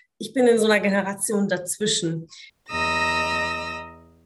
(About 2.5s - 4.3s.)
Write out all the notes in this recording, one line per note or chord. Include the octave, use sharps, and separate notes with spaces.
E2 D#5 A#5 D#6 E6 A#6